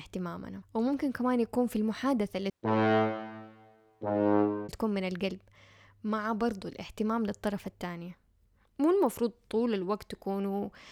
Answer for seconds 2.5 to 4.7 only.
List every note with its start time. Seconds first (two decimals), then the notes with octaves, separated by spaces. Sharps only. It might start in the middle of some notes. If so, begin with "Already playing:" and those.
2.64 A2
4.03 G#2